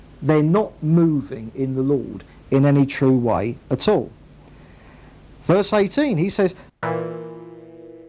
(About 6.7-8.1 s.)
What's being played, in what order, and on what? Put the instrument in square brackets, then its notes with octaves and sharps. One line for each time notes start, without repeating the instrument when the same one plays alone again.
[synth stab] A#2 E3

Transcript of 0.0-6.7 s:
They're not moving in the Lord in any true way at all. Verse 18, he says,